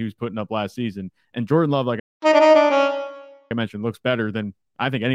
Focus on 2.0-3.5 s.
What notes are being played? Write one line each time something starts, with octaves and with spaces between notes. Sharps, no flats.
D#4
D4
D#4
D4
C#4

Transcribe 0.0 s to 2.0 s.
was putting up last season. And Jordan Love, like